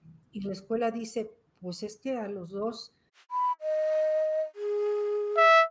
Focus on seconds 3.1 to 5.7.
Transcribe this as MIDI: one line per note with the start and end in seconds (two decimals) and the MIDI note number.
3.31 3.52 83
3.62 4.41 75
4.55 5.38 68
5.37 5.63 76